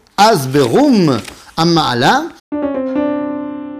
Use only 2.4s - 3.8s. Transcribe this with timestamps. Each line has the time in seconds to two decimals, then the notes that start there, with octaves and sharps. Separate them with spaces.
2.52 D4
2.62 C#4
2.74 C4
2.95 D4